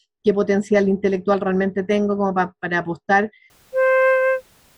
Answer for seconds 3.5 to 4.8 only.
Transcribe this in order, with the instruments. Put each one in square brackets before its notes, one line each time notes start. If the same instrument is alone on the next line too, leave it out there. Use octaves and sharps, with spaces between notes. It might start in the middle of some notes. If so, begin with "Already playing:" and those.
[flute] C5